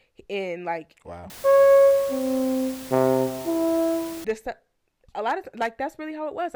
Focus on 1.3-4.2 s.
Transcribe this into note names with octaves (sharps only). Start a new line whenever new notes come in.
C#5
C4
C3
E4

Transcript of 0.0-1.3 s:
and like Wow.